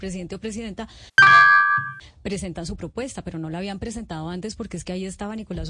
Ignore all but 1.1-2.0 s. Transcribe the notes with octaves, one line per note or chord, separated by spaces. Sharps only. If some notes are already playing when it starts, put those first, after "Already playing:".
D6 G6 G#6